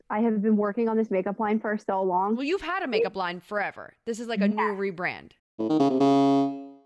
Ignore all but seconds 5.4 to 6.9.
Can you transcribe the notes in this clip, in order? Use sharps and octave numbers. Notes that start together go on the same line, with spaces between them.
A2
D#3
C#3
C3
C#3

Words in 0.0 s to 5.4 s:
I have been working on this makeup line for so long. Well, you've had a makeup line forever. This is like a new rebrand.